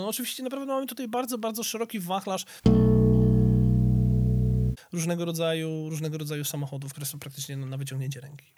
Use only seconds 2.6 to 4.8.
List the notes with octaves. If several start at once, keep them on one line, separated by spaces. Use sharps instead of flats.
B1 A3